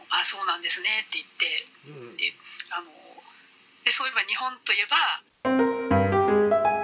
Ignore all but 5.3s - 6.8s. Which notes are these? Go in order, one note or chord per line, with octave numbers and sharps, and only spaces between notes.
C4
A#4
G2
G4
G#3
E5
G#5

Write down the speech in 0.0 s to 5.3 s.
あそうなんですねって言ってうん。であのでそういえば日本といえば、